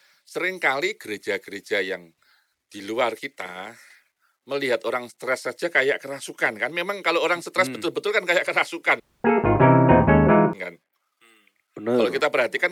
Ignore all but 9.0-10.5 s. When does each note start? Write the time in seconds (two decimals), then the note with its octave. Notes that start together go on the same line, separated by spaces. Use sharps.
9.24 A#3 G#4 A4
9.44 G#1 D#3 F4
9.60 C3 E3 C#4 D#4 E4 A#4
9.88 E2 A#2 C4 D#4 B4 A#5
10.07 D#2 G#3 C#4 A4 C#5
10.29 E3 G#3 D#4 F4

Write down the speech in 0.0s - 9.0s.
sering kali gereja-gereja yang di luar kita melihat orang stres saja kayak kerasukan kan. Memang kalau orang stres Hmm. betul-betul kan kayak kerasukan